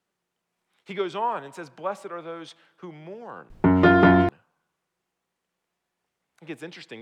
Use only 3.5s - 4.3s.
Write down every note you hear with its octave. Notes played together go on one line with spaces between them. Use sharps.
F#2
F#2 F4
F#2 F4